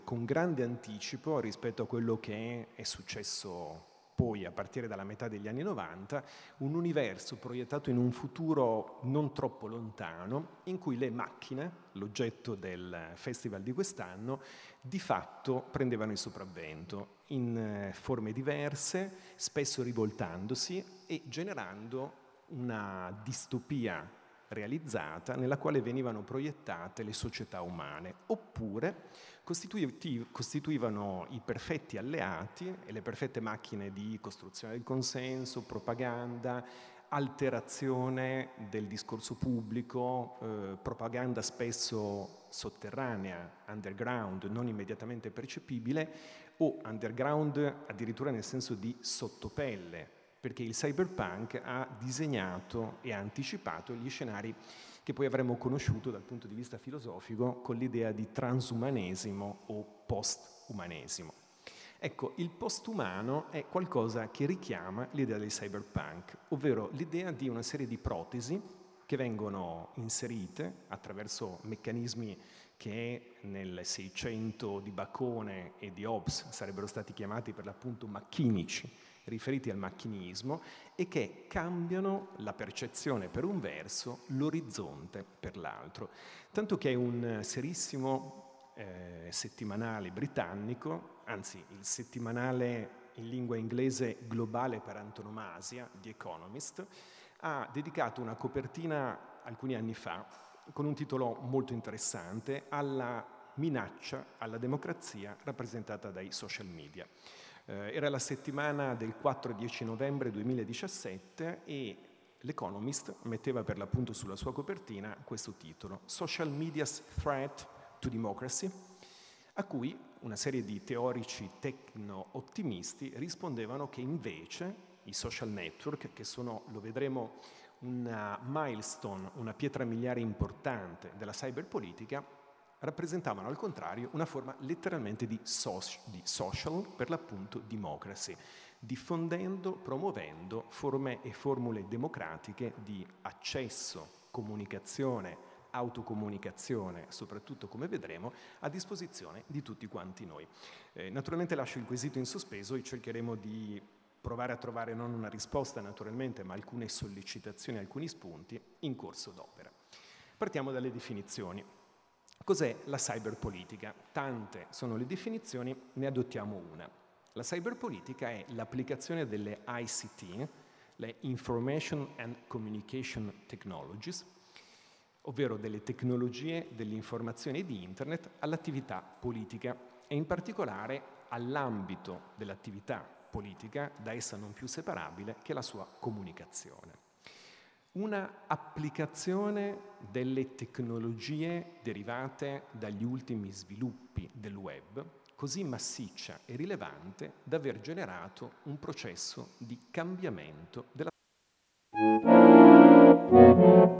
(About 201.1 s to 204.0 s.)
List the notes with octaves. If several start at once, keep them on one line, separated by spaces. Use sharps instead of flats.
A2 G#5
F3 A#3 C#4 D4 E4 A#4
F#2 B2 F#3 A#3 B3 F#4
F3 F#3 A3